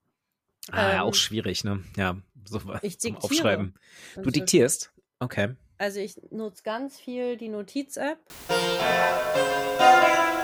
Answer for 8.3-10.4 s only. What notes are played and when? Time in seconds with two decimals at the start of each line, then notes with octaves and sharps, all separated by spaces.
8.49 F3 A#4
8.79 F2 B2 A3
9.34 C#3 C5
9.79 B3 F4 D#5
10.02 E4